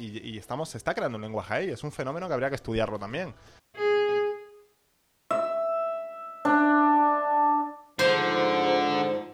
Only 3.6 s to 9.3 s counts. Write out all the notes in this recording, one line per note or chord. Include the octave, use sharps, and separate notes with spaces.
G#4
E5
D4
G#2 D3 F3 C5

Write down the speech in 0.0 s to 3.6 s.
Y, y estamos, se está creando un lenguaje ahí. Es un fenómeno que habría que estudiarlo también.